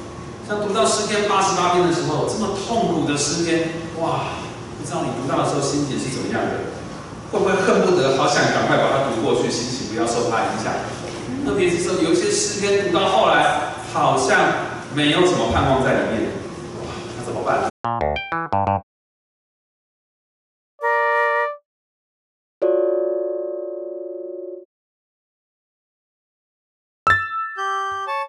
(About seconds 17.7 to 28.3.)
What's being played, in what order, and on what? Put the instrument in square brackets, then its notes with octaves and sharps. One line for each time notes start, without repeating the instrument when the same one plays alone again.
[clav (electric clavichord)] A#2
D2
G5
E3
G2
G2
[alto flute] A#4 [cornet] D5
[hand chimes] F4 F#4 A4 C#5 D5
[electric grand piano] E6 A6
[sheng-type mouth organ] G4 G6
C#5 A5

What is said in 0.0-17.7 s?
像读到诗篇八十八篇的时候，这么痛苦的诗篇，哇！不知道你读到的时候心情是怎么样的？会不会恨不得好想赶快把它读过去，心情不要受它影响？特别是说有一些诗篇读到后来，好像没有什么盼望在里面，那怎么办？